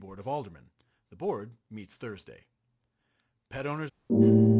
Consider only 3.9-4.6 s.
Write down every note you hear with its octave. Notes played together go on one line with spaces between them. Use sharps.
A2 G3 A#3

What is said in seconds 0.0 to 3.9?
Board of Aldermen. The board meets Thursday. Pet owners